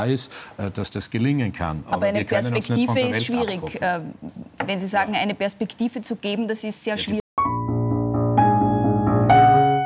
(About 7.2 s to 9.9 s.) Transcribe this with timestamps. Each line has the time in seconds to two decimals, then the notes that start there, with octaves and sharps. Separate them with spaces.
7.38 C#6
7.45 A#1 B5
7.68 A#1
7.91 A#1
8.14 A#1
8.37 G#2 G#5
8.61 A#1
8.84 G#2
9.07 A#1
9.30 C#3 F#5
9.54 C#3